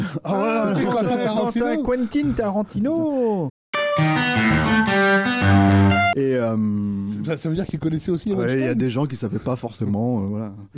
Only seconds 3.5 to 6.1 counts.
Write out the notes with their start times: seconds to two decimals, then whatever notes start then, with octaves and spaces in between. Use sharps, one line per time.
3.75 D5
3.98 D#3
4.16 B3
4.36 A2
4.50 D#2
4.66 A3
4.87 G3
5.26 B3
5.42 G2
5.69 G2
5.91 F5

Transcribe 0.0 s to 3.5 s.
Ah ouais, c'était Quentin Tarantino. Quentin Tarantino.